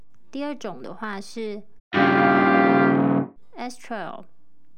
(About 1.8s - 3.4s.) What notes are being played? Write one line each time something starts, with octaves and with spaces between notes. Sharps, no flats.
G2 C#3 F4 G4 F5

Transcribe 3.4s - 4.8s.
Estrel。